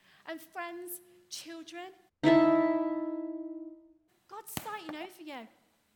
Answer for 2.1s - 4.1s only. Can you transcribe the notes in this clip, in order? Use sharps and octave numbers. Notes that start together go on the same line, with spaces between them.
D#4 E4 E5 A5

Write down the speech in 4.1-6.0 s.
God's fighting over you.